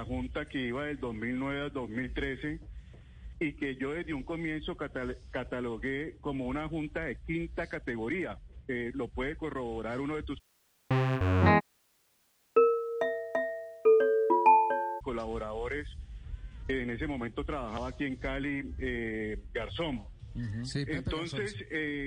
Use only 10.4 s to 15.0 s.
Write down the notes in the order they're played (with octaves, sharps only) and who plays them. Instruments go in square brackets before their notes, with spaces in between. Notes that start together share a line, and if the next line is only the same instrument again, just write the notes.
[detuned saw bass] C3
F#2
[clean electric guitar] E2 G#3
[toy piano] A#4
E5
E5
A4
C#5
F4
A5
C#5